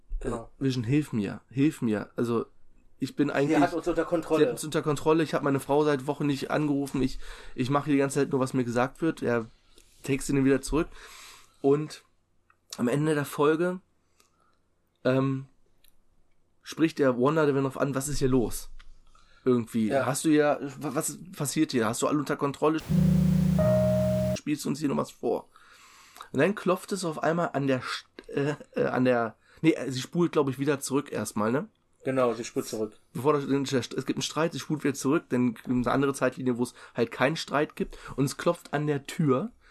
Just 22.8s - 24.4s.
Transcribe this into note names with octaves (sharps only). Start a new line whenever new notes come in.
D#2 D#3 F#3
E2 B2 F#3 D#5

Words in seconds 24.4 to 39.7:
Spielst du uns hier noch was vor? Und dann klopft es auf einmal an der, St- äh, äh, an der, nee, äh, sie spult, glaube ich, wieder zurück erstmal, ne? Genau, sie spurt zurück. bevor das, es gibt einen Streit, sie spult wieder zurück, dann gibt es eine andere Zeitlinie, wo es halt keinen Streit gibt und es klopft an der Tür.